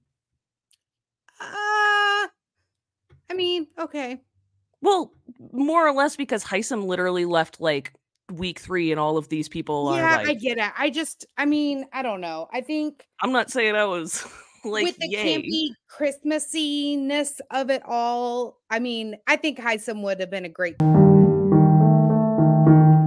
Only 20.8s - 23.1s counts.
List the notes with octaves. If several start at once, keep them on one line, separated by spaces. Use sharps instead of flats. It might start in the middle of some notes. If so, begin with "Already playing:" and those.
Already playing: D#3
G2
G2
D#3
A3
A3
D#3
D#3